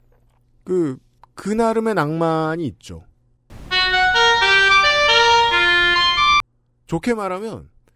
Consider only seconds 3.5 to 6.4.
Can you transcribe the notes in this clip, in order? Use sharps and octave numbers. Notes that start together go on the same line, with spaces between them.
F#4
F#5
A#4
G4
D6
D5
A#4
F4
C6
D6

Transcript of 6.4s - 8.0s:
좋게 말하면,